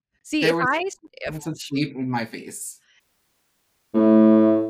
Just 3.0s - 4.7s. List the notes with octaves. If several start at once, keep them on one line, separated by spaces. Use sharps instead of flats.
A2 A3